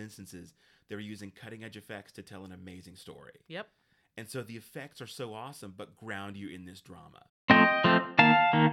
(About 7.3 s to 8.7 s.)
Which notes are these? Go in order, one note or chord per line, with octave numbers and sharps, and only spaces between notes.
F3 A3 C4 D#5 G5
F3 A3 C4
D#3 A#3 F5 A5
D#3 A#3